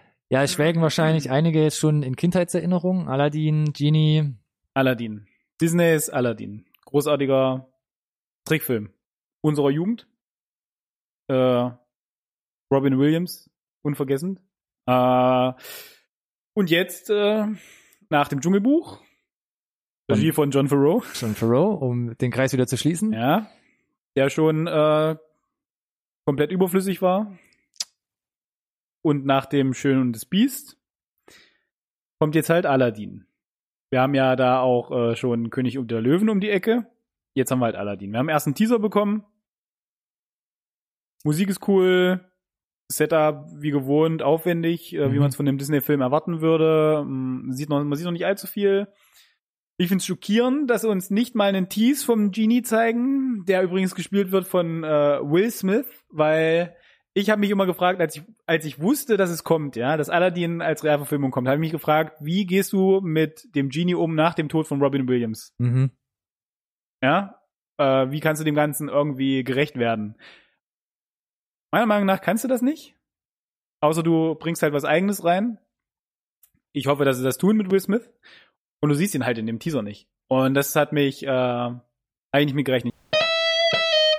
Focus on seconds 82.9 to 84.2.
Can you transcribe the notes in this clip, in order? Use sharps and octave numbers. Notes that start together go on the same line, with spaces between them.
D#5
E5
E5
D#5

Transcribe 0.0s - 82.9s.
Ja, es schwelgen wahrscheinlich einige jetzt schon in Kindheitserinnerungen. Aladdin, Genie. Aladdin. Disney ist Aladdin. Großartiger Trickfilm unserer Jugend. Äh, Robin Williams, unvergessen. Äh, und jetzt äh, nach dem Dschungelbuch, Regie von John Farrow, John Farrow, um den Kreis wieder zu schließen. ja, der schon äh, komplett überflüssig war. Und nach dem Schön und das Biest kommt jetzt halt Aladdin. Wir haben ja da auch äh, schon König und der Löwen um die Ecke. Jetzt haben wir halt Aladdin. Wir haben erst einen Teaser bekommen. Musik ist cool. Setup wie gewohnt, aufwendig, äh, wie Mhm. man es von dem Disney-Film erwarten würde. Mm, Sieht noch, man sieht noch nicht allzu viel. Ich finde es schockierend, dass sie uns nicht mal einen Tease vom Genie zeigen, der übrigens gespielt wird von äh, Will Smith, weil ich habe mich immer gefragt, als ich, als ich wusste, dass es kommt, ja, dass Aladdin als Realverfilmung kommt, habe ich mich gefragt, wie gehst du mit dem Genie um nach dem Tod von Robin Williams? Mhm. Ja, äh, wie kannst du dem Ganzen irgendwie gerecht werden? Meiner Meinung nach kannst du das nicht. Außer du bringst halt was eigenes rein. Ich hoffe, dass sie das tun mit Will Smith. Und du siehst ihn halt in dem Teaser nicht. Und das hat mich äh, eigentlich nicht mit gerechnet.